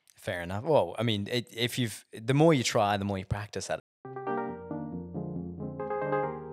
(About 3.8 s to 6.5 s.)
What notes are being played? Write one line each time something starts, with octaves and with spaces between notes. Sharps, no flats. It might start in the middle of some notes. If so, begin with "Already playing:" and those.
C3 G4
G4
G3 A#3 D4 G4 A#4
A#4 D5
F2
D#3 A#3 D4
F2
D3 F3 G#3
F2
D3 G#3 C4
D#2 G#4 C5
G#4 C5
D3 G3 D4 C5 D#5
G#4 C5
D#2 G4 A#4